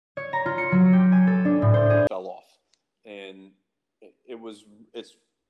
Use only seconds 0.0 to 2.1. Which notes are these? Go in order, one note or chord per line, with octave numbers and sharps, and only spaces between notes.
C#5
A#5
F4
C#7
F#3
G4
G#5
A4
D4
A2
C5
G#4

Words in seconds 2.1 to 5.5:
fell off. And it, it was it's